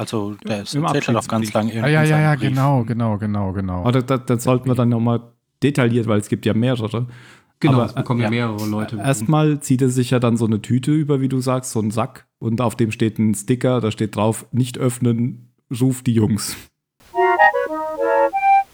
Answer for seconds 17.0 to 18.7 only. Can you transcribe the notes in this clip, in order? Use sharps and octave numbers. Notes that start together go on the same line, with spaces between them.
F4 F#4 F5 A#5
D#5 G5 G#5 A#5
B4 C#5 B5
D#4
E4 A#4 C#5 A5
G5